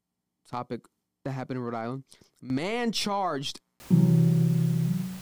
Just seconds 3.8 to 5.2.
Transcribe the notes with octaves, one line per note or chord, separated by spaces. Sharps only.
C3 E3 F#3